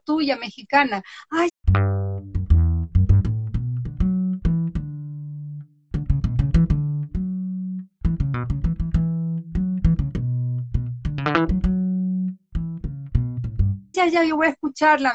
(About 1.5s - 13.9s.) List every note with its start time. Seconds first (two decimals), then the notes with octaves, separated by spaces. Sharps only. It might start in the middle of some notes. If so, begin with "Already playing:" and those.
1.68 F#2
1.74 G2
2.35 F#2
2.50 E2
2.95 F#2
3.09 G2
3.25 A2
3.54 B2
3.85 D3
4.00 F#3
4.45 E3
4.75 D3
5.94 D3
6.10 C#3
6.24 B2
6.39 C#3
6.54 E3
6.70 D3
7.15 F#3
8.05 E3
8.20 C#3
8.34 B2
8.50 C#3
8.64 E3
8.80 E3
8.94 E3
9.55 F#3
9.85 E3
9.99 C#3
10.15 B2
10.74 B2
11.05 D3
11.18 C#3
11.26 D3
11.35 E3
11.49 F#3
11.64 F#3
12.55 E3
12.84 C#3
13.15 B2
13.44 A2
13.59 G2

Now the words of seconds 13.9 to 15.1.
ya, ya, yo voy a escucharla,